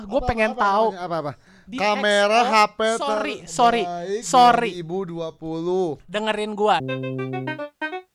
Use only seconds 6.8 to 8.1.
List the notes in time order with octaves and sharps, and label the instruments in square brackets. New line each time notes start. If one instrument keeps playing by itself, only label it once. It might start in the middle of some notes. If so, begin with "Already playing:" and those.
Already playing: [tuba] C3
[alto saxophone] C5
C5
G4
F#4
D#4
D4
D#4
F#4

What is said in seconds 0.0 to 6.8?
Gue Apa- pengen apa tahu. apa apa DxO, kamera HP sorry, sorry, sorry. 2020 Dengerin gua.